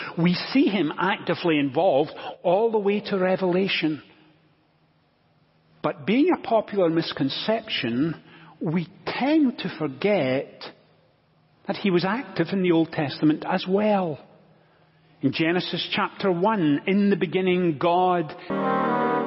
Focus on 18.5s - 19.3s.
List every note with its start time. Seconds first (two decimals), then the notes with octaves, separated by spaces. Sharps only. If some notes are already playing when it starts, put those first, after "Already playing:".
Already playing: D#3 G3 A#3 C#4
18.59 C4
18.89 B3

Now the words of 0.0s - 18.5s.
We see Him actively involved all the way to Revelation. But being a popular misconception, we tend to forget that he was active in the Old Testament as well. In Genesis chapter 1, in the beginning God